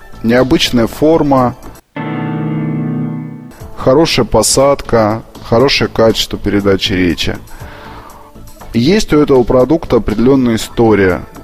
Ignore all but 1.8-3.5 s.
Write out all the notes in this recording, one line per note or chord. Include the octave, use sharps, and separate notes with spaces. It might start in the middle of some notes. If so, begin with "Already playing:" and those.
B2 D#3 E3 A3 B3 D4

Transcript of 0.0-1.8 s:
необычная форма,